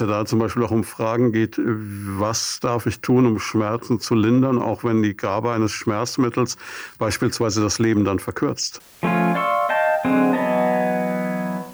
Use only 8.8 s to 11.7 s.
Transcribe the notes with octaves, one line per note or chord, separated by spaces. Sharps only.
F3 A3 C#4 F4
D5 F5 C6 C#6 E6
D#5 F5 G5 A5
D3 F#3 G#3 C4
E3 F#3 B3 D#5 A5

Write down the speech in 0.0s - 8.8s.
ja da zum Beispiel auch um Fragen geht, was darf ich tun, um Schmerzen zu lindern, auch wenn die Gabe eines Schmerzmittels beispielsweise das Leben dann verkürzt.